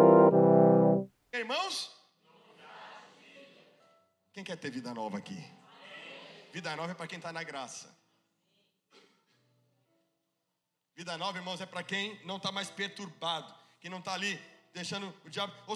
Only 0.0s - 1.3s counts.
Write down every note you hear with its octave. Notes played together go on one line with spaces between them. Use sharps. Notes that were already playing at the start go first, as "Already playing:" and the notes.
Already playing: E3 G3 C4 F4 A#4
C3 E3 G3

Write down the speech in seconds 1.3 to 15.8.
irmãos? Quem quer ter vida nova aqui? Vida nova é para quem está na graça. Vida nova, irmãos, é para quem não está mais perturbado, quem não está ali deixando o diabo. Ou